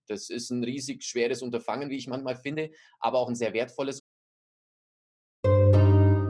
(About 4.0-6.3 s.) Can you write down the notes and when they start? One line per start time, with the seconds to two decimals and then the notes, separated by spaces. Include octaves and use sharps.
5.44 G2 C5
5.73 G3 D#4